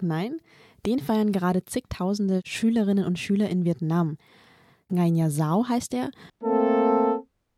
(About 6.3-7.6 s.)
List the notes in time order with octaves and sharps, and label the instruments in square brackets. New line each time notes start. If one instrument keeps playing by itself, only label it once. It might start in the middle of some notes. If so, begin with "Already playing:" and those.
[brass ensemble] A3 A#3 C4 A4